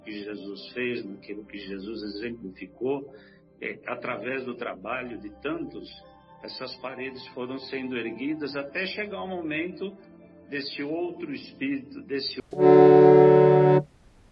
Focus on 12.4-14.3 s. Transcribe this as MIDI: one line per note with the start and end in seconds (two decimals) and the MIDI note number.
12.54 13.77 50
12.54 13.77 54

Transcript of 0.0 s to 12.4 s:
que Jesus fez, naquilo que Jesus exemplificou, é, através do trabalho de tantos, essas paredes foram sendo erguidas até chegar o momento desse outro espírito, desse